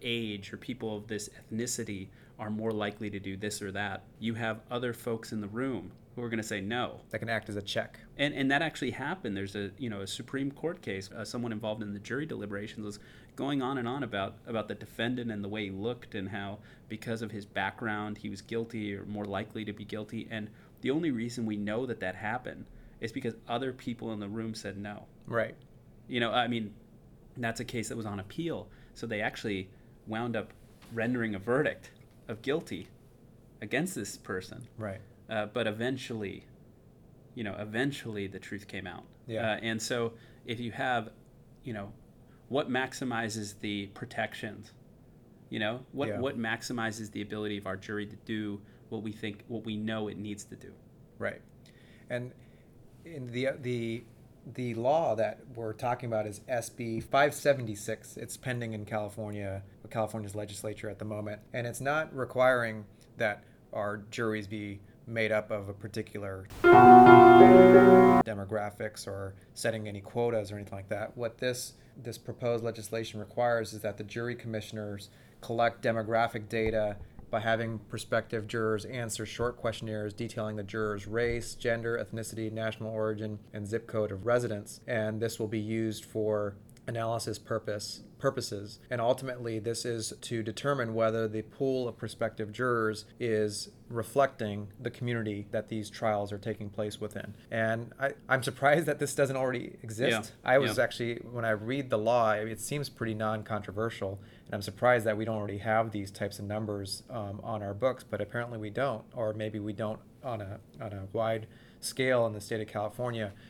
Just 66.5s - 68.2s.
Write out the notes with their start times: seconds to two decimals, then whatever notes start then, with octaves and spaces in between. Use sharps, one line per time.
66.64 F4
66.72 B2 F#4
67.06 B2 F4
67.40 F#3
67.74 F#3